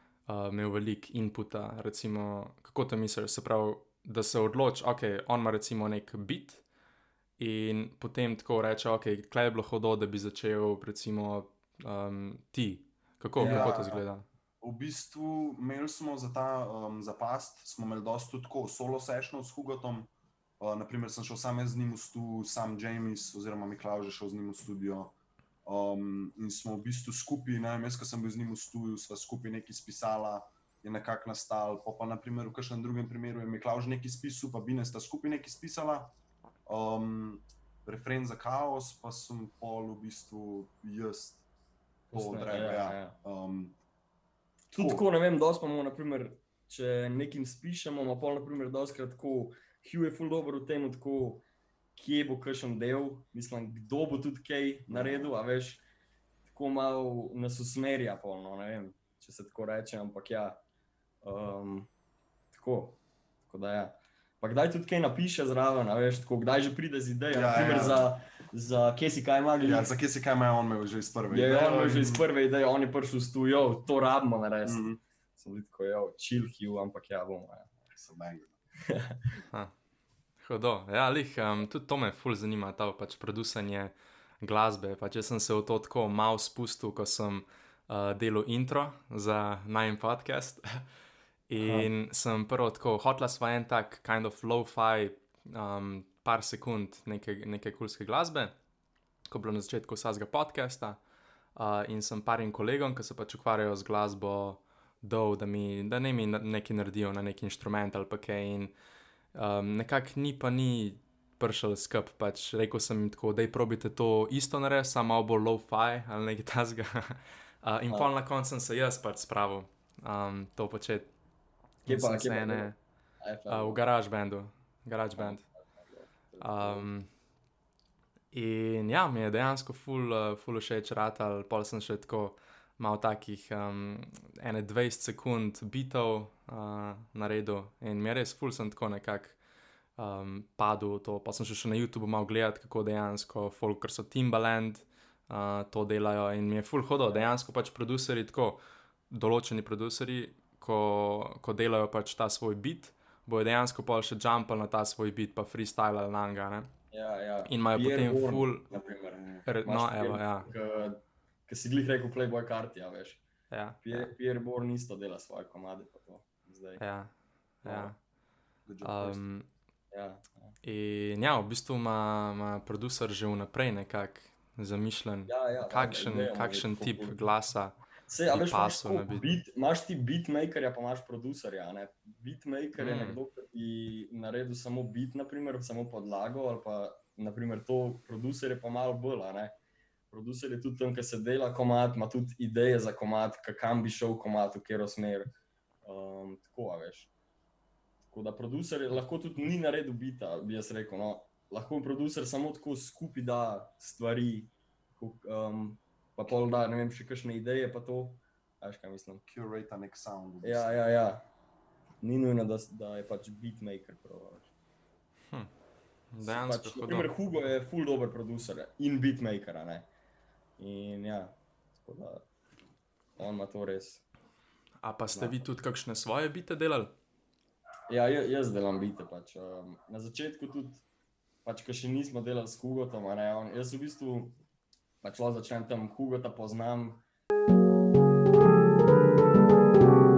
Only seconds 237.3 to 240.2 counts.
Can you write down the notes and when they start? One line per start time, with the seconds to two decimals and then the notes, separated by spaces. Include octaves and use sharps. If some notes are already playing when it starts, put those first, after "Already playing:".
Already playing: G#4
237.48 F#3 A#3
237.94 C#3 G#4
238.26 G4
238.34 G#4
238.41 F3 G#3 A4
238.79 A#4
238.87 D3 B4
239.18 A4
239.34 G3 A#3
239.49 G#4
239.74 G4
239.81 C3 F#4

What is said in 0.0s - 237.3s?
uh, imel veliko inputa, recimo, kako to misliš, se pravi, da se odloči, ok, on ima recimo nek bit in potem tako reče, ok, klej je bilo hodo, da bi začel, recimo, um, ti. Kako, Ja. kako to zgleda? V bistvu imeli smo za ta um, zapast, smo imeli dosta tako solo sessionov s Hugotom. Uh, naprimer, sem šel sam z njim v studio, sam James oziroma Miklaž je šel z njim v studio. Um, in smo v bistvu skupaj, ne vem, jaz, sem bil z njim v studiu, sva skupaj nekaj spisala, je nekako nastal. Pa, pa naprimer, v kažem drugem primeru je Miklaž nekaj spisal, pa Bine sta skupaj nekaj spisala. Um, refren za kaos, pa sem pol v bistvu jaz to odrekel. ja, Ja, ja. Um, Tudi tako, ne vem, dosti imamo, naprimer, če nekim spišemo, ima pol, naprimer, doskrat tako, Hugh je full dobro v tem, tako, kje bo kakšen del, mislim, kdo bo tudi kaj naredil, a veš, tako malo nas usmerja, polno, ne vem, če se tako reče, ampak ja, um, tako, tako da ja. Pa kdaj tudi kaj napiše zraven, a veš, tako, kdaj že pride z idejo, Ja, naprimer, ja. za, za kje si kaj ima, Ja, za kje si kaj ima on imel že iz prve? Je ideje on imel že in- iz prve ideje, on je prišel v studio, to rabimo narediti. Mm Mhm. -hmm. Sem tako, jo, chill Hugh, ampak ja, bomo. Ja. So banger. Hodo. Ja, lih, um, tudi to me ful zanima, ta pač producanje glasbe. Pač jaz sem se v to tako malo spustil, ko sem uh, delal intro za najmen podcast. In Aha. sem prvo tako, hotla sva en tak kind of lo-fi, um, par sekund neke, neke kulske glasbe, ko je bilo na začetku vsakega podcasta. Uh, in sem parim kolegom, ki se pač ukvarjajo z glasbo, dol, da, mi, da ne mi nekaj naredijo na neki inštrument ali pa kaj. In um, nekako ni pa ni prišel skup. Pač rekel sem jim tako, da probite to isto narediti, samo malo bolj low-fi ali nekaj tasga. Uh, in pol na koncu sem se jaz pač spravil um, to početi. Kje pa, kje pa? iPhone. Uh, v GarageBandu, GarageBand. Um, in ja, mi je dejansko ful, uh, ful všeč ratal, pol sem še tako malo takih um, ene 20 sekund bitov uh, naredil in mi je res ful sem tako nekako um, padel v to. Pa sem šel še na YouTube malo gledati, kako dejansko folk, ker so Timbaland uh, to delajo in mi je ful hodo, dejansko pač produceri tako, določeni produceri, ko, ko delajo pač ta svoj bit, bojo dejansko pol še jumpali na ta svoj bit, pa freestyle na njega. Ja, ja. In imajo Pierre potem Bourne, ful- naprimer. Re- no, evo, ja. Ki si glih rekel Playboy karti, ja, veš. Ja, Pierre, Pierre Bourne isto dela svoje komade, pa to. Zdaj. ja, ja. Um, Ja, ja. in ja, v bistvu ima, ima producer že vnaprej nekako zamišljen, Ja, ja, kakšen, ima kakšen tip glasa. Se, a veš, imaš, tako beat. imaš ti beatmakerja, pa imaš producerja. Ne? Beatmaker je Mm. nekdo, ki naredi samo beat, naprimer, samo podlago, ali pa naprimer, to producer je pa malo bolj. Producer je tudi tam, ki se dela komat, ima tudi ideje za komat, ka- kam bi šel komat, v katero smer. Um, tako, veš. Tako da producer je lahko tudi ni naredil bita, bi jaz rekel. No. Lahko producer samo tako skupaj da stvari, um, pa pol da, ne vem, še kakšne ideje, pa to. a Veš, kaj mislim. Curate nek sound. v bistvu. Ja, ja, ja. Ni nujno, da, da je pač beatmaker. Prav, a veš. Dejansko pač, hudo. naprimer, Hugo je full dober producer in beatmaker. a ne. In ja, tako da on ima to res. A pa ste vi tudi kakšne svoje bite delali? Ja, ja- jaz delam bite. Pač. Um, na začetku tudi, pač, ko še nismo delali s Hugotom, a ne, on, jaz v bistvu lahko začnem tam Hugota poznam